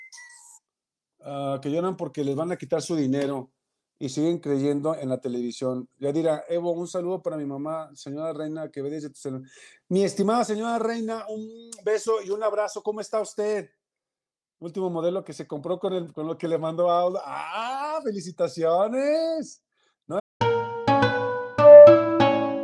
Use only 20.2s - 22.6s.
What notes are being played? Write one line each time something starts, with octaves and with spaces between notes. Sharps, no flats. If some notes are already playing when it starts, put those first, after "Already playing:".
A#4
C#4
B4
D4
E4
C#4